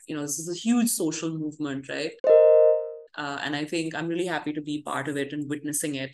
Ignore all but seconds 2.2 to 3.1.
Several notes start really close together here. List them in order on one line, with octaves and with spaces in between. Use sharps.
C5 D#5 A#4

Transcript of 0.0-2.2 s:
You know this is a huge social movement right?